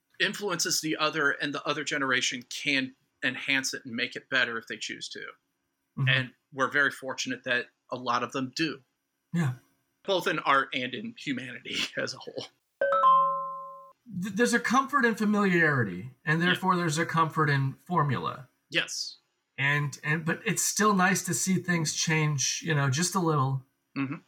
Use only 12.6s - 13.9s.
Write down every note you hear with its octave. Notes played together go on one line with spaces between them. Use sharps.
C#5
E6
C6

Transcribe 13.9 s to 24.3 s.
There's a comfort in familiarity, and therefore there's a comfort in formula. Yes. and and but it's still nice to see things change you know just a little Mhm.